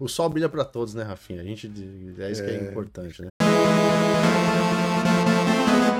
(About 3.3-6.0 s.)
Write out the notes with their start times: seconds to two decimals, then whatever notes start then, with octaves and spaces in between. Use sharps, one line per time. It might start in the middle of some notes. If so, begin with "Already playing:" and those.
3.40 E3 G#3
4.23 F3 A3
5.05 F3 A3
5.26 F3 A3
5.47 A3 C4
5.67 G#3 B3
5.82 G#3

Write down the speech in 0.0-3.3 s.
O sol brilha pra todos, né, Rafinha? A gente, é isso é. que é importante, né?